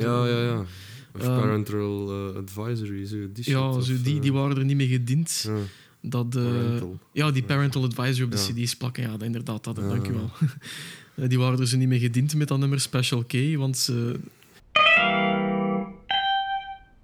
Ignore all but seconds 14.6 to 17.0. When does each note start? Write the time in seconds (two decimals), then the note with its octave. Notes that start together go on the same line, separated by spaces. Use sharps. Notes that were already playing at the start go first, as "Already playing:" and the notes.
14.76 D#5
14.86 E5
14.96 E3 G3 A#3 F5
16.11 G5